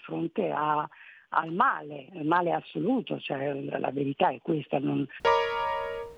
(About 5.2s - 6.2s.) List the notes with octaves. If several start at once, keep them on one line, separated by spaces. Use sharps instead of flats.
A#4 C#5 D#5 A#5 B5 D6